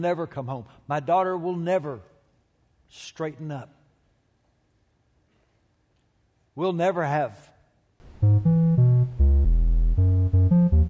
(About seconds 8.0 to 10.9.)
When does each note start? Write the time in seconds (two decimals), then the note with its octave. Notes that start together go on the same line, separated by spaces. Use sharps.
8.22 G#2
8.45 E3
8.77 B2
9.19 C#2
9.44 E1
9.97 F#2
10.33 F#2
10.51 F3
10.72 D#2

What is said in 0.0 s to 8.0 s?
never come home. My daughter will never straighten up. We'll never have